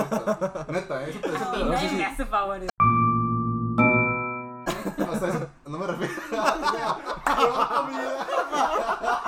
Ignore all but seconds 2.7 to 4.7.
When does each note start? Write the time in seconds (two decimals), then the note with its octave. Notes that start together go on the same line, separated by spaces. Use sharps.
2.80 A1 A#2 D6
3.78 B2 E6 D7